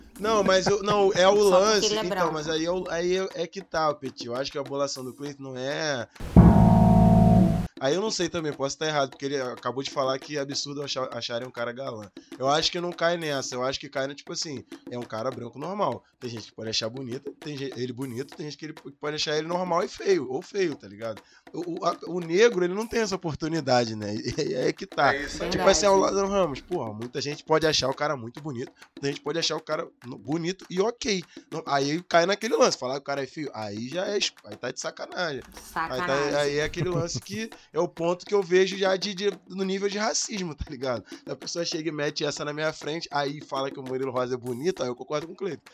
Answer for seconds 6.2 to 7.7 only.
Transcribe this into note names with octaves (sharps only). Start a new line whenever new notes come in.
A1 F#3 G#3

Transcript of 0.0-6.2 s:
Não, mas eu, não, é o lance. é então, mas aí, é o- aí é- é que tá, Petit. Eu acho que a abolação do Cleiton não é.